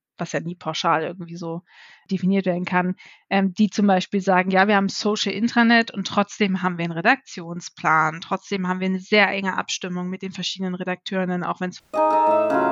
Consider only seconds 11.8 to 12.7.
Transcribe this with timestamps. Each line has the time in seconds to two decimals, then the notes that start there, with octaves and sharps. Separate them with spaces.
11.93 D#4 G#4 D#5
12.10 D#4 A4
12.26 A2 E5
12.50 C#3 F#3 F4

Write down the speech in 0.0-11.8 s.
was ja nie pauschal irgendwie so definiert werden kann, ähm, die zum Beispiel sagen, ja, wir haben Social Intranet und trotzdem haben wir einen Redaktionsplan, trotzdem haben wir eine sehr enge Abstimmung mit den verschiedenen Redakteurinnen, auch wenn es